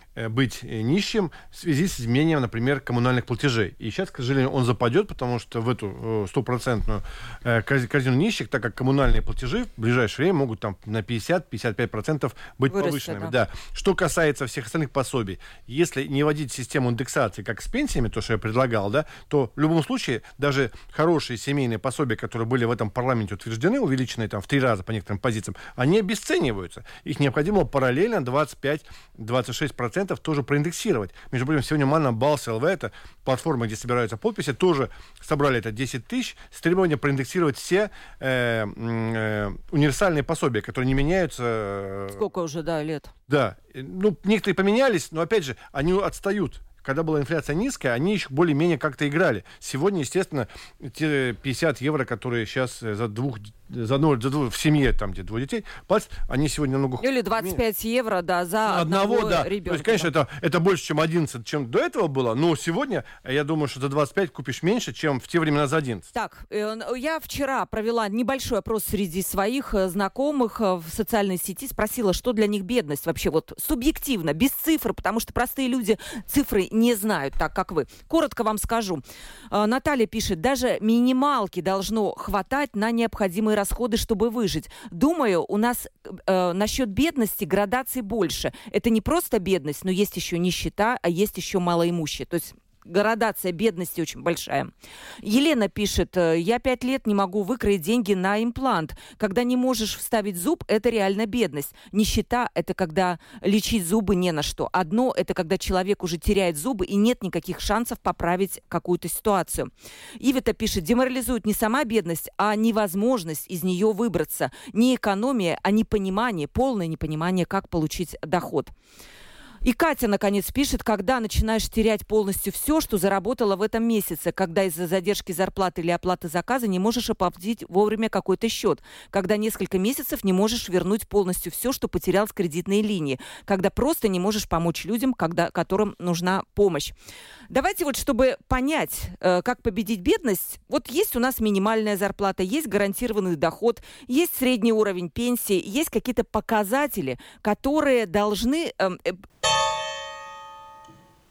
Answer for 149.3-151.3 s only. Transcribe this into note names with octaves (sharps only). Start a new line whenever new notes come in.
C#5 D#5 A5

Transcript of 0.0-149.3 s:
быть нищим в связи с изменением, например, коммунальных платежей. И сейчас, к сожалению, он западет, потому что в эту э, стопроцентную э, корзину нищих, так как коммунальные платежи в ближайшее время могут там на 50-55% быть Вырасти, повышенными. Да. да. Что касается всех остальных пособий, если не вводить систему индексации, как с пенсиями, то, что я предлагал, да, то в любом случае даже хорошие семейные пособия, которые были в этом парламенте утверждены, увеличенные там в три раза по некоторым позициям, они обесцениваются. Их необходимо параллельно 25-26% процентов тоже проиндексировать. Между прочим, сегодня Манна Балс ЛВ, это платформа, где собираются подписи, тоже собрали это 10 тысяч с требованием проиндексировать все э, э, универсальные пособия, которые не меняются. Э, Сколько уже, да, лет? Да. Ну, некоторые поменялись, но, опять же, они отстают когда была инфляция низкая, они еще более-менее как-то играли. Сегодня, естественно, те 50 евро, которые сейчас за двух за одного, за двух, в семье, там, где двое детей, платят, они сегодня намного хуже. Или 25 евро, да, за одного, одного да. ребенка. То есть, конечно, это, это больше, чем 11, чем до этого было, но сегодня, я думаю, что за 25 купишь меньше, чем в те времена за 11. Так, э, я вчера провела небольшой опрос среди своих э, знакомых э, в социальной сети, спросила, что для них бедность вообще, вот субъективно, без цифр, потому что простые люди цифры не знают, так как вы. Коротко вам скажу. Наталья пишет, даже минималки должно хватать на необходимые расходы, чтобы выжить. Думаю, у нас э, насчет бедности градаций больше. Это не просто бедность, но есть еще нищета, а есть еще малоимущие. То есть градация бедности очень большая. Елена пишет, «Э, я пять лет не могу выкроить деньги на имплант. Когда не можешь вставить зуб, это реально бедность. Нищета– это когда лечить зубы не на что. Одно– это когда человек уже теряет зубы и нет никаких шансов поправить какую-то ситуацию. Ивита пишет, деморализует не сама бедность, а невозможность из нее выбраться. Не экономия, а непонимание, полное непонимание, как получить доход. И Катя, наконец, пишет, когда начинаешь терять полностью все, что заработала в этом месяце, когда из-за задержки зарплаты или оплаты заказа не можешь оплатить вовремя какой-то счет, когда несколько месяцев не можешь вернуть полностью все, что потерял с кредитной линии, когда просто не можешь помочь людям, когда, которым нужна помощь. Давайте вот, чтобы понять, э, как победить бедность, вот есть у нас минимальная зарплата, есть гарантированный доход, есть средний уровень пенсии, есть какие-то показатели, которые должны эм, э,